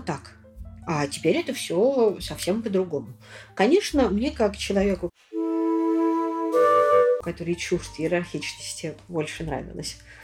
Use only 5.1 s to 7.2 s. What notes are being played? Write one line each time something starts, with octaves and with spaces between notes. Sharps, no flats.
E4 A4
A4 B4 D5 D6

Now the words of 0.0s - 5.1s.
так. А теперь это все совсем по-другому. Конечно, мне как человеку,